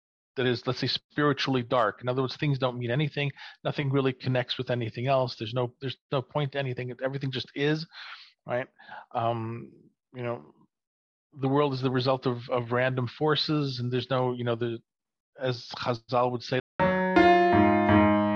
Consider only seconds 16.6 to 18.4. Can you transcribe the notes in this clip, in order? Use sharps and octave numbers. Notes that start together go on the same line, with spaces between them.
F#3
F4
G#2
G#2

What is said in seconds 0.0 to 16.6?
that is let's say spiritually dark. In other words things don't mean anything. Nothing really connects with anything else. There's no there's no point to anything. Everything just is right? Um, you know the world is the result of, of random forces and there's no you know the as Chazal would say